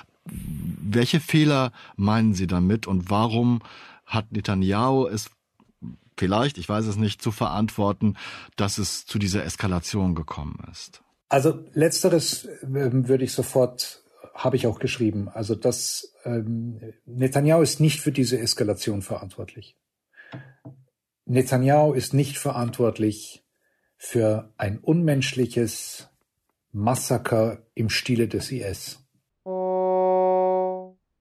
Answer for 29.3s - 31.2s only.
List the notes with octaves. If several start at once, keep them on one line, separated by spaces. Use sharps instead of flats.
F#3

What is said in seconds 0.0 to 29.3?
Welche Fehler meinen Sie damit und warum hat Netanyahu es vielleicht, ich weiß es nicht, zu verantworten, dass es zu dieser Eskalation gekommen ist? Also letzteres ähm, würde ich sofort, habe ich auch geschrieben. Also das ähm, Netanyahu ist nicht für diese Eskalation verantwortlich. Netanyahu ist nicht verantwortlich für ein unmenschliches Massaker im Stile des IS.